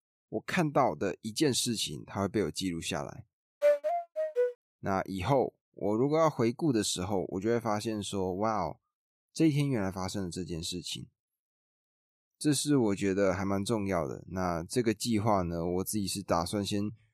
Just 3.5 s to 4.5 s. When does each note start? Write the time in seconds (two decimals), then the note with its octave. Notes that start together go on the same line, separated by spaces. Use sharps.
3.62 D5
3.84 D#5
3.89 F5
4.16 D#5
4.36 B4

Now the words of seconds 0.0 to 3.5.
我看到的一件事情，它会被我记录下来。